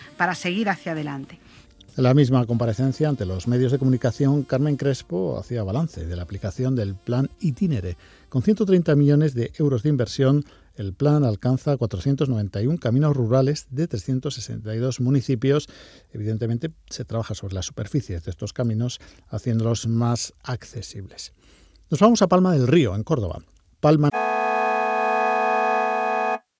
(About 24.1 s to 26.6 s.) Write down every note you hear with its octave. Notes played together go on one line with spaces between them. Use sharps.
A3 B3 G#5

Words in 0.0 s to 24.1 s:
para seguir hacia adelante. En la misma comparecencia ante los medios de comunicación, Carmen Crespo hacía balance de la aplicación del plan Itinere. Con 130 millones de euros de inversión, el plan alcanza 491 caminos rurales de 362 municipios. Evidentemente, se trabaja sobre las superficies de estos caminos, haciéndolos más accesibles. Nos vamos a Palma del Río, en Córdoba. Palma